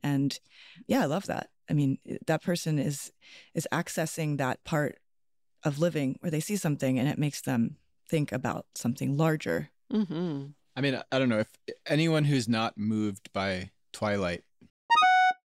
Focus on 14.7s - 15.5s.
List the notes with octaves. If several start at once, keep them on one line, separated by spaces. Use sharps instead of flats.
A#5
D#6
F#5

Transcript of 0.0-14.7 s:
And yeah, I love that. I mean, that person is is accessing that part of living where they see something and it makes them think about something larger. Mm-hmm. I mean, I don't know if anyone who's not moved by Twilight